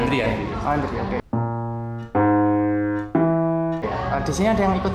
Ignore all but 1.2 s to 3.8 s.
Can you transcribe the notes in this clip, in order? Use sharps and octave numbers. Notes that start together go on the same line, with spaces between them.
A#2
G#2
E3